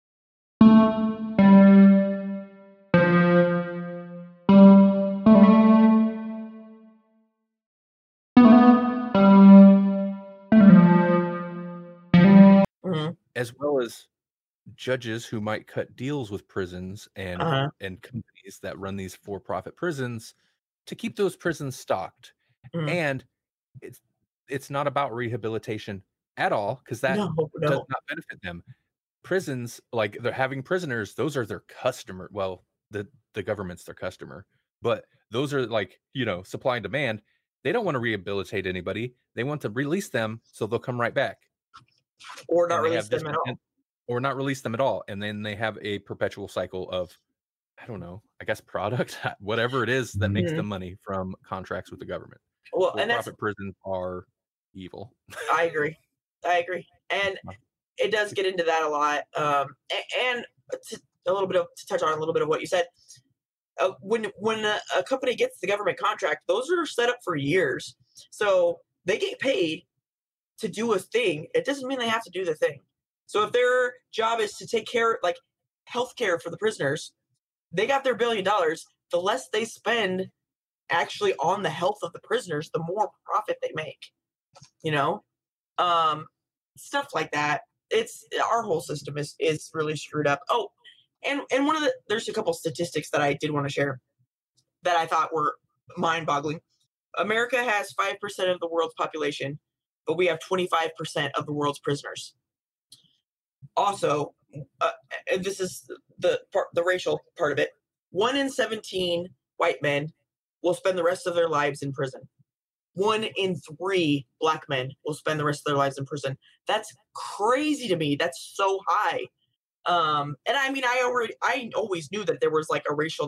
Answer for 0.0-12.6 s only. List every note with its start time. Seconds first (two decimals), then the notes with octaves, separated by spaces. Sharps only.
0.61 A3
1.38 G3
2.94 F3
4.49 G3
5.26 A3
5.35 G3
5.43 A3
8.37 B3
8.45 A3
8.52 B3
9.14 G3
10.52 A3
10.60 G3
10.70 F3
12.14 F3
12.24 G3